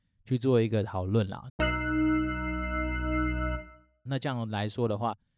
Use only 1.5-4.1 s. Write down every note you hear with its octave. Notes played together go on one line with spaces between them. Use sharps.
B1 D#4 E6 F#6 C7